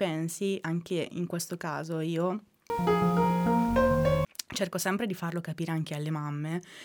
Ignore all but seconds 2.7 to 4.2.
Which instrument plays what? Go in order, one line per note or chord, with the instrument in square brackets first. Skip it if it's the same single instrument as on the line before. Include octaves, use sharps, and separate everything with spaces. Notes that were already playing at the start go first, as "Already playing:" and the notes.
Already playing: [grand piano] A#4
[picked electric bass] F3
[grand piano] G#4
[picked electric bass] F3
[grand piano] A#4
[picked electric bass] F3
[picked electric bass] A#3 [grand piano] A#4
[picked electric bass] F1
[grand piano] C5
[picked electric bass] D#3
[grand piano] C#5